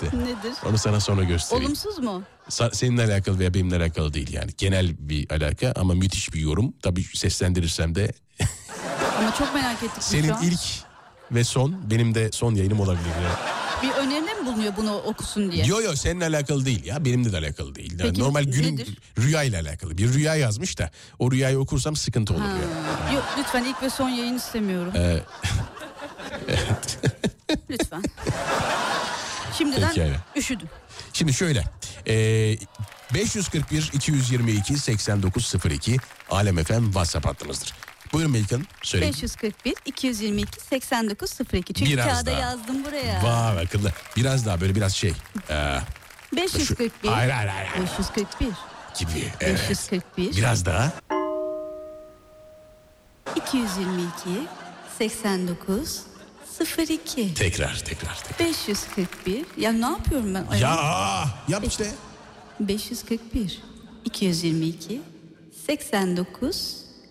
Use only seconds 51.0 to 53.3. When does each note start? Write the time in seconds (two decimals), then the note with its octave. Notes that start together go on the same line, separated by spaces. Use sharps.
51.10 D#4 F#4 D#5 C6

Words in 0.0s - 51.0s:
Nedir? Onu sana sonra göstereyim. Olumsuz mu? Sa- seninle alakalı veya benimle alakalı değil yani. Genel bir alaka ama müthiş bir yorum. Tabii seslendirirsem de Ama çok merak ettik senin ilk ve son benim de son yayınım olabilir. Yani. Bir öneride mi bulunuyor bunu okusun diye? Yo yo seninle alakalı değil ya benimle de alakalı değil. Yani Peki normal günün nedir? rüya ile alakalı. Bir rüya yazmış da o rüyayı okursam sıkıntı olur Ha. ya. Yok lütfen ilk ve son yayın istemiyorum. Ee, Lütfen. Şimdiden Pekala. üşüdüm. Şimdi şöyle. E, 541 222 8902 Alem FM WhatsApp hattımızdır. Buyurun Melike Hanım söyleyin. 541 222 8902. Çünkü Biraz kağıda daha. yazdım buraya. Vay akıllı. Biraz daha böyle biraz şey. Ee, 541 Hayır, hayır, hayır, hayır. 541 gibi. Evet. 541 Biraz daha.